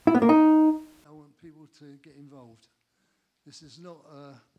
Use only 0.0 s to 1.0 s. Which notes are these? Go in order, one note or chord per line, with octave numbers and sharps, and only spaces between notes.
E4
B3
A#3
D#4